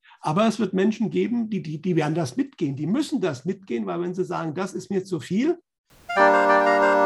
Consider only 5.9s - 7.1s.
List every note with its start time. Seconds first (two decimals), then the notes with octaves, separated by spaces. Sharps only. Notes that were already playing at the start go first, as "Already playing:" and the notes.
6.09 F5
6.16 G3 A#3 D4 D5 G5
6.33 C5 F5
6.49 D5 G5
6.60 G5
6.65 F5 A#5
6.82 C5 F5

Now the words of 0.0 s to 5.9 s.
Aber es wird Menschen geben, die, die, die werden das mitgehen. Die müssen das mitgehen, weil wenn sie sagen, das ist mir zu viel,